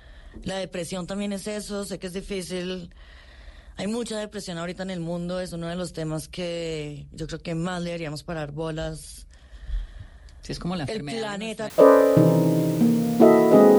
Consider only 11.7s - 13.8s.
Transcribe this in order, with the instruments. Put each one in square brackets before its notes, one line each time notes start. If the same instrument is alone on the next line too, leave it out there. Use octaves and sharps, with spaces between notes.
[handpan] C#4 A4 B4 C5 D5 D#5
C3 D#3 E3 D#4
A#3
A#3 E4 F#4 A4 D#5 E5
G#3 C4 D4 G#4 B4 D#5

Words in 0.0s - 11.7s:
La depresión también es eso, sé que es difícil. Hay mucha depresión ahorita en el mundo, es uno de los temas que yo creo que más le deberíamos parar bolas. Sí, es como la el enfermedad de planeta.